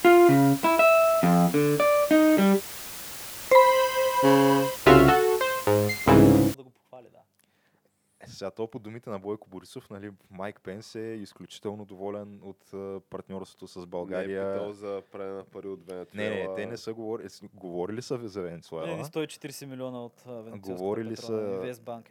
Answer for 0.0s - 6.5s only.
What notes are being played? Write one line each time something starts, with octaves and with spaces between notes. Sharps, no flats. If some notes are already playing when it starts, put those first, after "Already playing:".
F4
C#3
E4
E5
F2
D3
D5
D#4
G3
C5 B5
C#3
C2 C#3 F4 F#4 E5 F6
F#4 A4
C5
G#2
C7
C2 G#2 C#3 E3